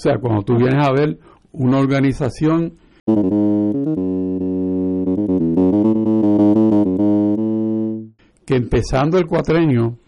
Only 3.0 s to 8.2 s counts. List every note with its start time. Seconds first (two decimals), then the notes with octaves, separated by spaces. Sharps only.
3.07 A2
3.16 G#2
3.23 F#2
3.30 G#2
3.74 C#3
3.86 D#3
3.96 F#2
4.40 F#2
5.06 F#2
5.17 G#2
5.28 F#2
5.40 E2
5.56 F#2
5.72 G#2
5.84 A2
5.94 A2
6.05 A2
6.22 G#2
6.38 G#2
6.55 A2
6.71 G#2
6.85 F#2
6.98 G#2
7.37 A2